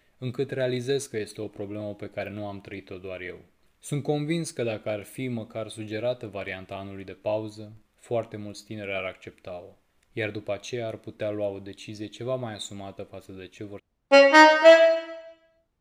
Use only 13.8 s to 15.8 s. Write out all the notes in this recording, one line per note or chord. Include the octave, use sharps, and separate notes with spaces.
C#4
D#4
E4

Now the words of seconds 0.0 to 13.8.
încât realizez că este o problemă pe care nu am trăit-o doar eu. Sunt convins că dacă ar fi măcar sugerată varianta anului de pauză, foarte mulți tineri ar accepta-o, iar după aceea ar putea lua o decizie ceva mai asumată față de ce vor